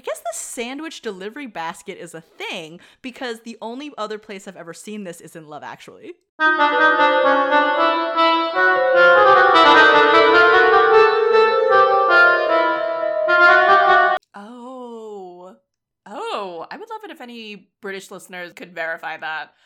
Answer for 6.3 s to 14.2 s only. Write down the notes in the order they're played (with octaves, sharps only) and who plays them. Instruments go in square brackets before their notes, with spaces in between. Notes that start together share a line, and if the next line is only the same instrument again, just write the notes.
[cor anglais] D#4
[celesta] F4
[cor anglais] D4
[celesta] B4
[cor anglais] D#4
[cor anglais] D4 [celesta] C5
[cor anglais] C#4 [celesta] C#5
[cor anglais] D4
E4
E4
[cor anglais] F#4 [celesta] C#5
[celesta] C5
[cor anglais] F4 [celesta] C5
[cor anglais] G#4 [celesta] B4
[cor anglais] G4
[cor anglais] F#4 [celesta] B4
[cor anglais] E4 [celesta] A#4
[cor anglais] D4
[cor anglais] D#4 [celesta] A4
[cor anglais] D4 [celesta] A4
[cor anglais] E4 [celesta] A4
[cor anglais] F4
[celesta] A#4
[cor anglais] F#4
[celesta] A4
[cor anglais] G4
[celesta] G#4 [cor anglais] A4
[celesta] A#4
[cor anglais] A4 [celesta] B4
[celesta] C5
[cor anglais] G4 [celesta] B4
[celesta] C#5
[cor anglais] F4 [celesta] E5
[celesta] D#5
E5
[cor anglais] E4 [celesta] E5
[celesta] E5
D#5
[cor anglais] F4 [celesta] F5
[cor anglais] F4
F#4
[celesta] F5
[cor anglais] G4
[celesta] F5
[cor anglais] F#4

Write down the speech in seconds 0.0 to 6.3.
guess the sandwich delivery basket is a thing because the only other place i've ever seen this is in love actually